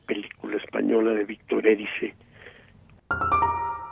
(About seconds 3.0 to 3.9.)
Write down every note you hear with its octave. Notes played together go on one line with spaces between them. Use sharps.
F6
E6
D6
A#5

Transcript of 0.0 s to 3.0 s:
película española de Víctor Erice,